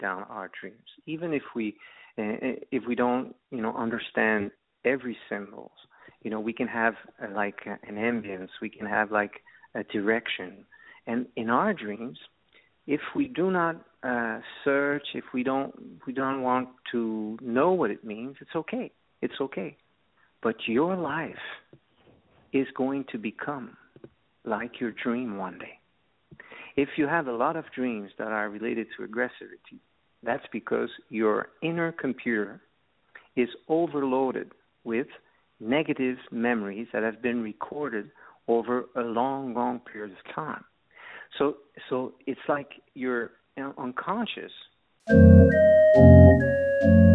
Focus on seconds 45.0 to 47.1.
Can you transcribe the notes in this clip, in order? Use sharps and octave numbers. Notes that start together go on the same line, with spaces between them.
F2 D#3 F#3 A3 C5
D#5
F2 C3 F3 A#3 C#4
C#5
F#2 F3 A3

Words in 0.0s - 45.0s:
down our dreams. Even if we uh, if we don't you know understand every symbols you know we can have uh, like uh, an ambience we can have like a direction. And in our dreams if we do not uh, search if we don't we don't want to know what it means it's okay. It's okay. But your life is going to become like your dream one day. If you have a lot of dreams that are related to aggressivity that's because your inner computer is overloaded with negative memories that have been recorded over a long, long period of time. So, so it's like your unconscious